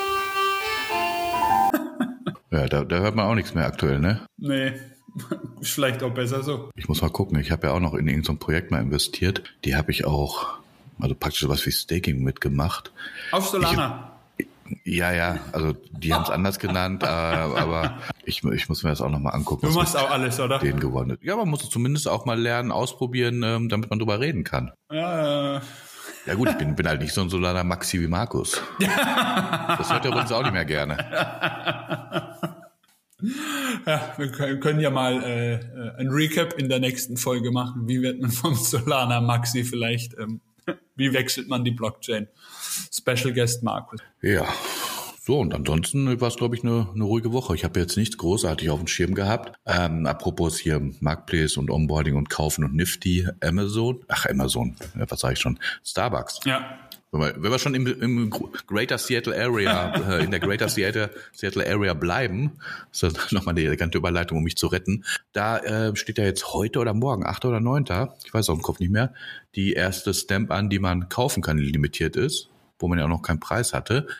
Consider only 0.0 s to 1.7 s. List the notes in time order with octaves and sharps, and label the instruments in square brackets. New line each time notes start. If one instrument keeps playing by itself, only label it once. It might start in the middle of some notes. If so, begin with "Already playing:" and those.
Already playing: [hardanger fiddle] G4
G4
A4
[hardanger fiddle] F4 [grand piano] A5
[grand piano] B5
A5
G5